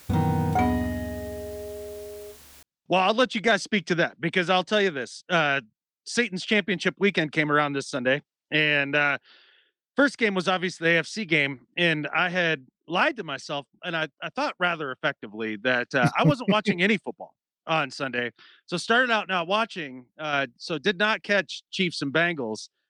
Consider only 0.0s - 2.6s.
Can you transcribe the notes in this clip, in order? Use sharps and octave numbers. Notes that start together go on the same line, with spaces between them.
F#2 A#2 D#3 E3 B3
D2 B3 G#4 D#5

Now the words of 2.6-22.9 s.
Well, I'll let you guys speak to that because I'll tell you this. Uh, Satan's championship weekend came around this Sunday. And uh, first game was obviously the AFC game, and I had lied to myself, and I, I thought rather effectively that uh, I wasn't watching any football on Sunday. So started out not watching, uh, so did not catch Chiefs and Bengals,